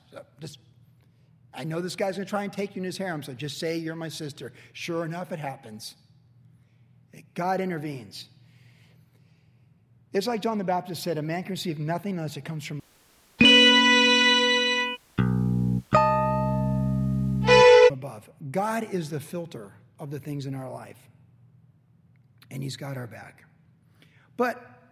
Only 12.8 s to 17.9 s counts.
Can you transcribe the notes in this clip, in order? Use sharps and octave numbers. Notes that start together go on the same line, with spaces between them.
A#3 C#4 B4 B6 D#7 F#7
B1
C2 D#5 A5
A4 B4